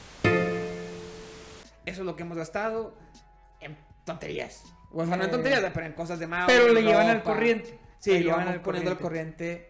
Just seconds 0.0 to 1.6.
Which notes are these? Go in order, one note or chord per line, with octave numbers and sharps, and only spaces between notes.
F3 F4 A4 D#5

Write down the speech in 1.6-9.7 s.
Eso es lo que hemos gastado en tonterías. O sea, no en tonterías, pero en cosas de más. pero le llevan al corriente. Sí, llevan vamos al poniendo al corriente.